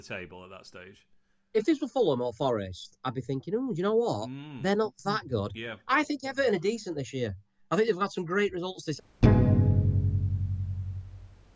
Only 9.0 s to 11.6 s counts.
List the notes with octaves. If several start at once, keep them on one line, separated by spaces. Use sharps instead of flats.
F#1 G#2 B2 G#3